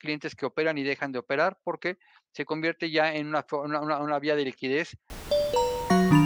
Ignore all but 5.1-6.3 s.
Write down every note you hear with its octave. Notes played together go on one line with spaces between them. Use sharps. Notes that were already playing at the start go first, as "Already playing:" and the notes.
D5
B4 A#5
F#3 F#4 F5 C#6 A#6
D#3 D4 B5 A6 F7